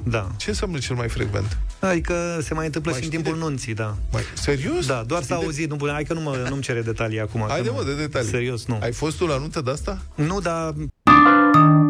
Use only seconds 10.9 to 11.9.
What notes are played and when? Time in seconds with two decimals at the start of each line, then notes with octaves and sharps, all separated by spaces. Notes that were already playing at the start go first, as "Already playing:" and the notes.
11.07 D2 C4 D4 D#6
11.25 B4 C5 F5
11.54 D#3 D#6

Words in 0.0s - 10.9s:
Da. Ce înseamnă cel mai frecvent? Adică se mai întâmplă Mai și în știi timpul de- nunții, da. Mai, serios? Da, doar s-a Știi de- auzit, nu, hai că nu mă, nu-mi cere detalii acum. că Haide nu. mă, de detalii. Serios, nu. Ai fost tu la nuntă de asta? Nu, dar